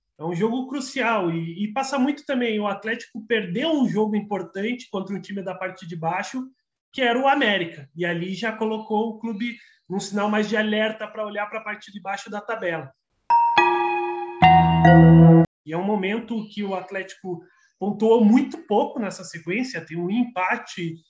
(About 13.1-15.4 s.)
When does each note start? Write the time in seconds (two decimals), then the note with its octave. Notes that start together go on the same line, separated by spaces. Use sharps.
13.30 A#5
13.58 F4 G#5 D6
14.42 E2 F#5 A#5
14.85 E3 C5 F5